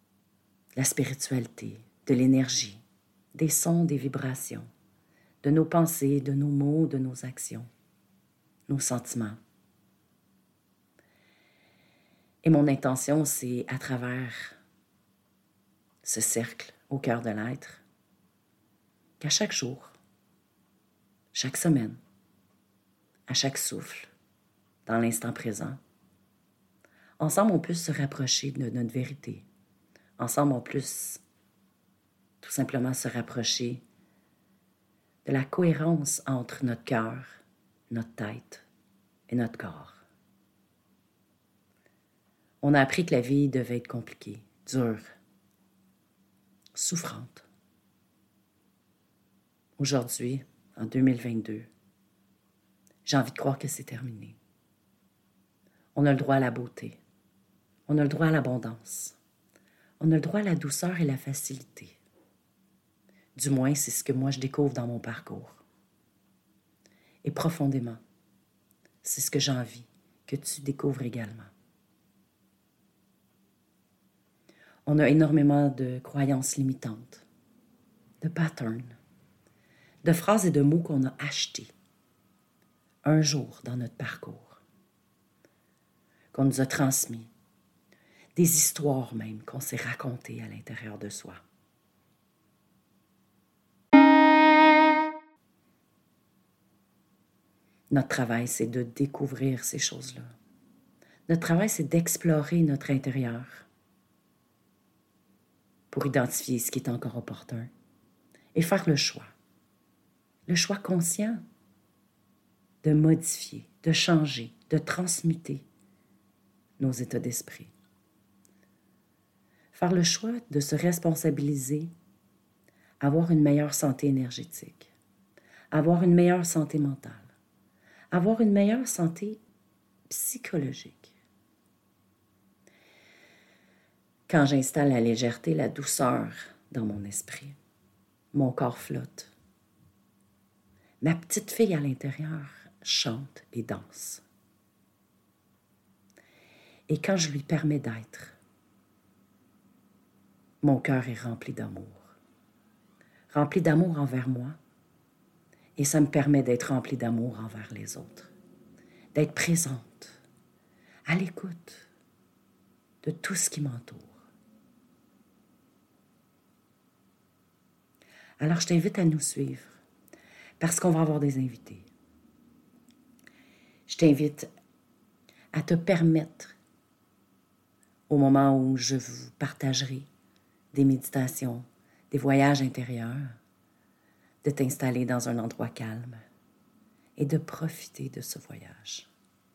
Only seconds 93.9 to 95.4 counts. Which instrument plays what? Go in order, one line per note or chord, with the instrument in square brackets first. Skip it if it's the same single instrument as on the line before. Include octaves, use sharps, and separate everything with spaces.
[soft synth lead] C#4 [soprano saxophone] D#4